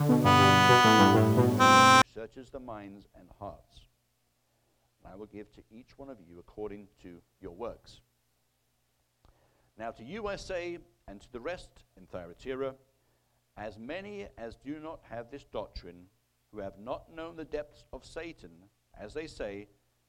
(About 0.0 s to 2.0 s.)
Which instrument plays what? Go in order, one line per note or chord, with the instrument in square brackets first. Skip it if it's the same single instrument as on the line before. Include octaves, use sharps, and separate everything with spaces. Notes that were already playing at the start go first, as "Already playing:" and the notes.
Already playing: [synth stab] D3
B2
[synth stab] G2 [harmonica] B3
[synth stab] G2
B2
A2
G2
A2
B2
[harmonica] C4